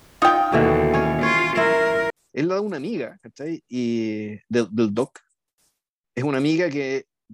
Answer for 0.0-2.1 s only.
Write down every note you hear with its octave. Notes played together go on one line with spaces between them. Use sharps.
D#4 F4 G5
D#2 B2 D3 E3
C#4 C#5
F4 C#5
E4 A#4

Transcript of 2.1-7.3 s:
es la de una amiga y del doc. Es una amiga que,